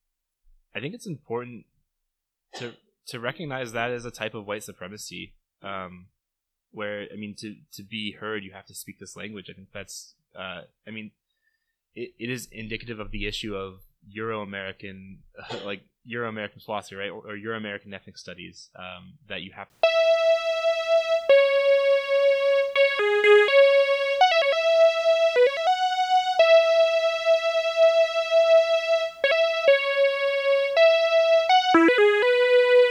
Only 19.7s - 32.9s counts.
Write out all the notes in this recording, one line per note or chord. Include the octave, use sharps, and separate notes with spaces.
E5
C#5
C#5
G#4
G#4
C#5
F#5
E5
C#5
E5
B4
C#5
E5
F#5
E5
C#5
E5
C#5
E5
F#5
E4
B4
G#4
B4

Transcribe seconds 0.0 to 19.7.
i think it's important to to recognize that as a type of white supremacy um where i mean to to be heard you have to speak this language. I think that's uh i mean it, it is indicative of the issue of Euro American, like Euro American philosophy, right, or, or Euro American ethnic studies, um, that you have